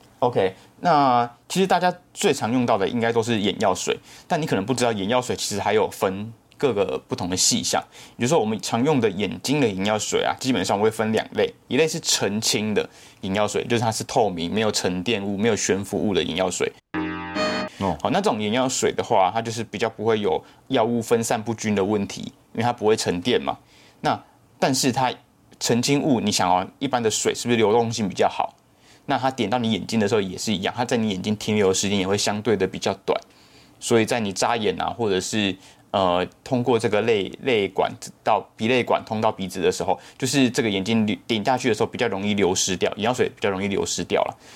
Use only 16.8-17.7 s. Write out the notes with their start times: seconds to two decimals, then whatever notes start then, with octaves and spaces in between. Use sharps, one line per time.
16.94 F2 D#4 G4
17.36 G2 B2 D4 A4 D#5